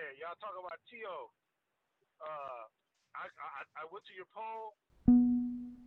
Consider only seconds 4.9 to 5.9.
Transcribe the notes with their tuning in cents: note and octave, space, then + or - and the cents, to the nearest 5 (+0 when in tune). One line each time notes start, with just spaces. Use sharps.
B3 -15